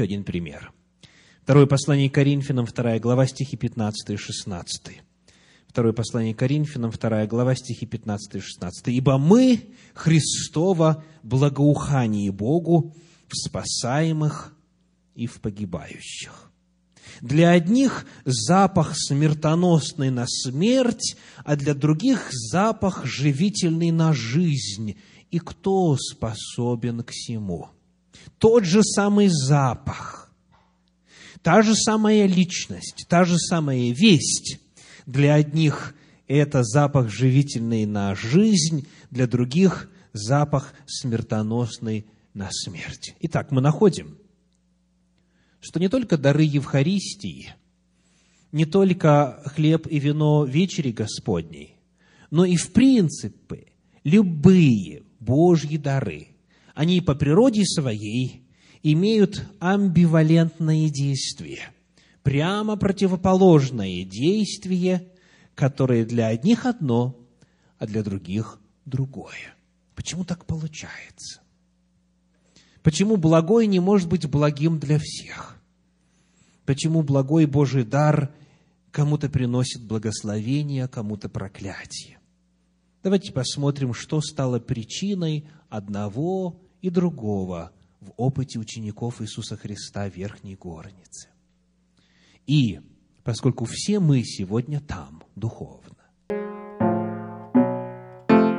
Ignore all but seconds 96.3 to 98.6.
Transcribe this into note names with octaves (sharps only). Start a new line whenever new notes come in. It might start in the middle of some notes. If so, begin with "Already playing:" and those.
Already playing: F#3 G#3
A2 F3
B2 F#3
C3 F3 A3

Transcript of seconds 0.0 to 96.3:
один пример. Второе послание Коринфянам, вторая глава, стихи 15 и 16. Второе послание Коринфянам, вторая глава, стихи 15 и 16. «Ибо мы Христово благоухание Богу в спасаемых и в погибающих». Для одних запах смертоносный на смерть, а для других запах живительный на жизнь. И кто способен к всему? тот же самый запах, та же самая личность, та же самая весть. Для одних это запах живительный на жизнь, для других запах смертоносный на смерть. Итак, мы находим, что не только дары Евхаристии, не только хлеб и вино вечери Господней, но и в принципе любые Божьи дары– они по природе своей имеют амбивалентное действие, прямо противоположное действие, которое для одних одно, а для других другое. Почему так получается? Почему благой не может быть благим для всех? Почему благой Божий дар кому-то приносит благословение, кому-то проклятие? Давайте посмотрим, что стало причиной одного и другого в опыте учеников Иисуса Христа в Верхней Горнице. И поскольку все мы сегодня там, духовно,